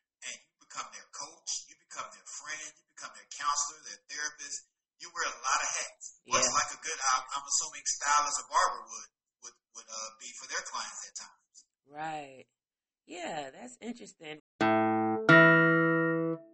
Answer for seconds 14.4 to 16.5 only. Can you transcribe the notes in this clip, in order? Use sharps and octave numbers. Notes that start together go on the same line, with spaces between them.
A2
E3 F6 A#6